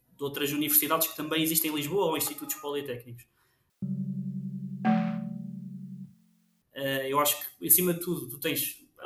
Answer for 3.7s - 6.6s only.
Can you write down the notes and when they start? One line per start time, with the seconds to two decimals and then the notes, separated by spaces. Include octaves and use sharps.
3.82 C#3 F#3 G3
4.85 F3 A3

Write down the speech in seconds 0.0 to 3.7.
de outras universidades que também existem em Lisboa ou institutos politécnicos.